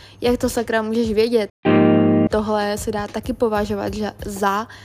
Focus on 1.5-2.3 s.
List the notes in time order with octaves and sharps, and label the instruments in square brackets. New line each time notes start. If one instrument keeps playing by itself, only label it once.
[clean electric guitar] G#2 F3 A#3 D#4 G4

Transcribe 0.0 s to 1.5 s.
Jak to sakra můžeš vědět?